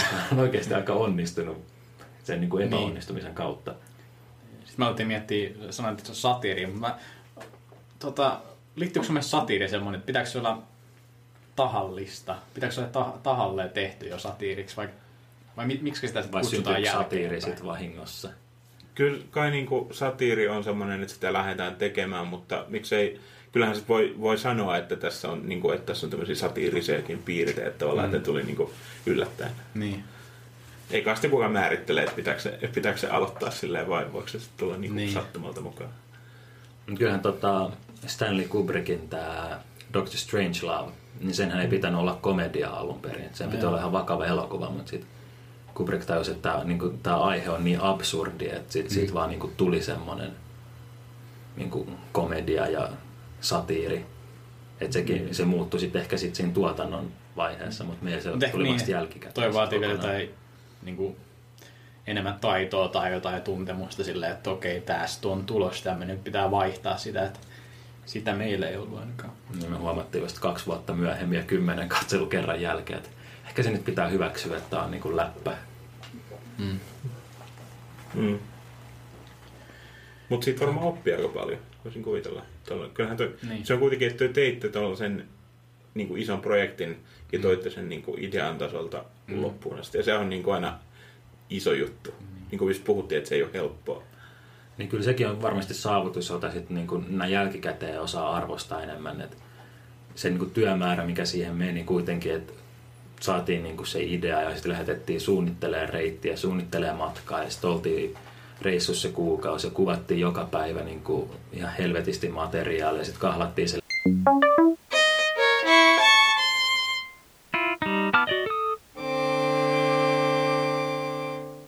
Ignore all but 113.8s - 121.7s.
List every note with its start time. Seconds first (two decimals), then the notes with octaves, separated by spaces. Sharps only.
113.90 C7
114.06 F#2
114.27 C#4
114.42 D5
114.58 E4
114.93 D#5
115.36 A#4 C#5
115.65 E4 C#6
116.00 A5 C#6
116.39 C6
117.54 E4 F4
117.82 G3 D#4
118.14 B3 E4 A5 D6 F6
118.27 F#4 D5 D#5
118.46 A4 D#6
118.99 D3 C4 D6